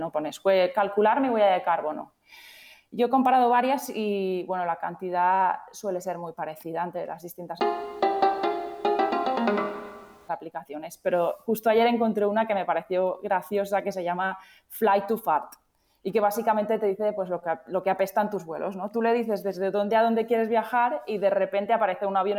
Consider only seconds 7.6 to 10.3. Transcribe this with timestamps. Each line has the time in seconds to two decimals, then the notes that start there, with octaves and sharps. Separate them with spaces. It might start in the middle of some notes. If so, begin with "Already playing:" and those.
7.61 F4 G#4
8.02 E4 G4
8.22 E4 G4
8.43 F4 G#4
8.85 F4 G#4
8.99 E4 G4
9.12 C#4 F4
9.26 C4
9.37 A#3
9.47 G#3
9.57 E3